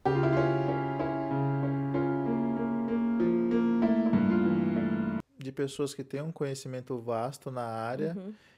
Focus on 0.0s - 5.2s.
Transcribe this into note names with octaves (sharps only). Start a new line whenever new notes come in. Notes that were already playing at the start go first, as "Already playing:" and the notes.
C#3 G4
F4
E4
C#4 F4
C#4
C#4 E4
C#3
C#4
C#4 F4
A#3
A#3
A#3
F3
A#3
A3 E4
E4
G2
F4
E3
A3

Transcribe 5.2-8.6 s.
de pessoas que têm um conhecimento vasto na área Uhum.